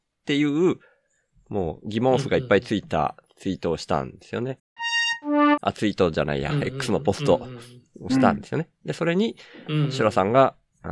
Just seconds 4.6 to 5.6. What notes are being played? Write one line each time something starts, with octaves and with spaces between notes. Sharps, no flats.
A#5
D4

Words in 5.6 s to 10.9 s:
あ、ツイートじゃないや、X のポスト をしたんですよね。で、それに、うん。シュラさんが、